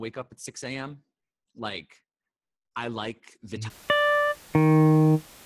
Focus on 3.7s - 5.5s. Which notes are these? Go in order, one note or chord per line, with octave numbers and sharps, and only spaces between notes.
D5
D#3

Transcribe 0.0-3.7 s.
wake up at 6 a.m. Like I like the mm-hmm.